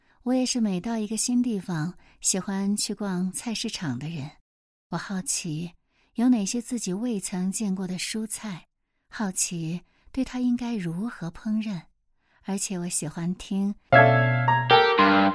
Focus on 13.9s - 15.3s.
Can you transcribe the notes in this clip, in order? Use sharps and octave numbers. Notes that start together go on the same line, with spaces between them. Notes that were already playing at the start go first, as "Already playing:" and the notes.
B2 C#4 D4 A4 E5 F5 G#6
A#5
G4 A4 A#4 G5
G2 C6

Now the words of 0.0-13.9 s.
我也是每到一个新地方，喜欢去逛菜市场的人。我好奇有哪些自己未曾见过的蔬菜，好奇对它应该如何烹饪，而且我喜欢听